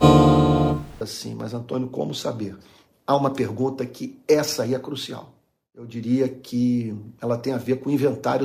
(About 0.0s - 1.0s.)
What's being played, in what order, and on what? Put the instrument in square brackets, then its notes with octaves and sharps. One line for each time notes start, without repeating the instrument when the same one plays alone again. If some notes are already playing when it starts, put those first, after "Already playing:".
Already playing: [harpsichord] D#2 D3 F3 F4